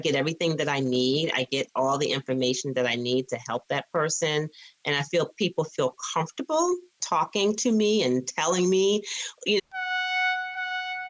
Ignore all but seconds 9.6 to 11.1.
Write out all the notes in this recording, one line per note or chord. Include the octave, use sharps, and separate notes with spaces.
F#5
F#5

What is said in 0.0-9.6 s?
get everything that i need i get all the information that i need to help that person and i feel people feel comfortable talking to me and telling me you